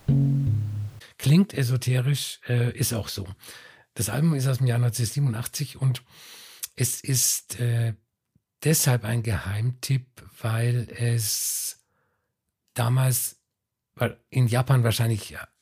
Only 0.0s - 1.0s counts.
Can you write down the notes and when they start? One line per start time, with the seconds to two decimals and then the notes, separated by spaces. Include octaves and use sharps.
0.08 C#3 A#3 C#4
0.47 G#2